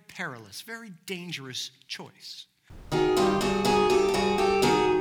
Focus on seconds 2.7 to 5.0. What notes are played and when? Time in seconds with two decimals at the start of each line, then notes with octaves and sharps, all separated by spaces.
2.92 D#3 F#4 G#4
3.17 G2 F4 G4
3.41 G2 F#4 G#4
3.65 D#3 F#4 G#4
3.90 G2 G4 A4
4.09 A4
4.14 G2 F#4 G#4
4.38 G2 G4 A4
4.62 D#3 F#4 G#4